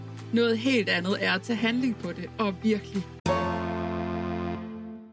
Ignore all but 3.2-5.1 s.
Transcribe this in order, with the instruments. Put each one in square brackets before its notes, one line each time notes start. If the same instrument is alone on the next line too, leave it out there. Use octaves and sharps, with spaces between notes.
[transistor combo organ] F2 [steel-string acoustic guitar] A3 [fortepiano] C#5 A#5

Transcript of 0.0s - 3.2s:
Noget helt andet er at tage handling på det og virkelig